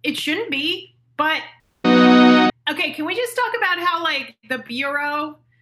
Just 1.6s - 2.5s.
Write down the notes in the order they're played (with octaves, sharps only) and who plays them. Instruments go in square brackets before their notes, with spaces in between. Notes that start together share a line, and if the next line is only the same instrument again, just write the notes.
[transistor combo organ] F#3 D#4 [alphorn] B3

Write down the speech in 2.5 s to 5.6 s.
okay, can we just talk about how like the Bureau,